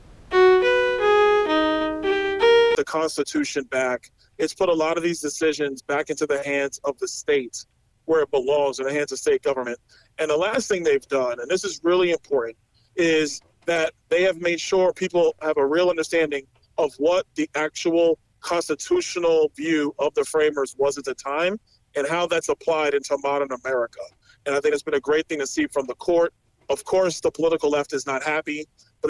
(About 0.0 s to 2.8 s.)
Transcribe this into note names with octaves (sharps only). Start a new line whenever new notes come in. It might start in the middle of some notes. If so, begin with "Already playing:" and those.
F#4
B4
G#4
D#4
G4
A#4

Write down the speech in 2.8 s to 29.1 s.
the Constitution back. It's put a lot of these decisions back into the hands of the states where it belongs in the hands of state government. And the last thing they've done, and this is really important, is that they have made sure people have a real understanding of what the actual constitutional view of the framers was at the time and how that's applied into modern America. And I think it's been a great thing to see from the court. Of course, the political left is not happy, but